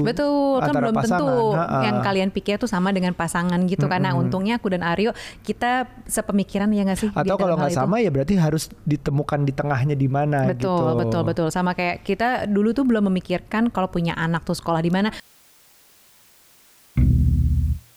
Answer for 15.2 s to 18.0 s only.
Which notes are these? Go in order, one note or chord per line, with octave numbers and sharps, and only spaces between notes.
D#1 B1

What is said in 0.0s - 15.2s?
Betul, kan belum pasangan. tentu Ha-ha. yang kalian pikir tuh sama dengan pasangan gitu. Karena untungnya aku dan Aryo kita sepemikiran ya nggak sih? Atau kalau dalam hal nggak itu? sama ya berarti harus ditemukan di tengahnya di mana Betul, gitu. betul, betul. Sama kayak kita dulu tuh belum memikirkan kalau punya anak tuh sekolah di mana.